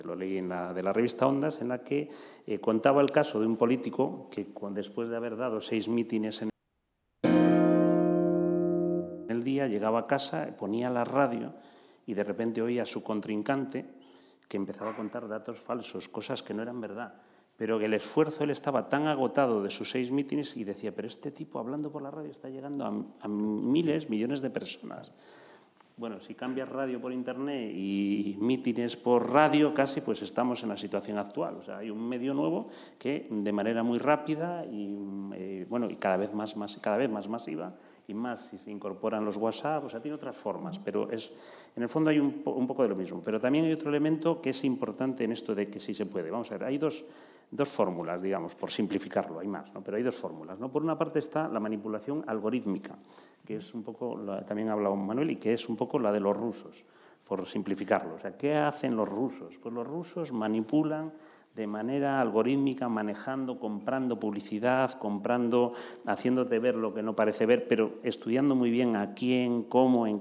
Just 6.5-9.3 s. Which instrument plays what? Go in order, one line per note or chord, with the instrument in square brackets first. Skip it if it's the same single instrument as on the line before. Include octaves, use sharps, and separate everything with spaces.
[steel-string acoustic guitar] F2 F3 A#3 D#4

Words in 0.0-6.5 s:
Lo leí en la, de la revista Ondas, en la que eh, contaba el caso de un político que después de haber dado seis mítines en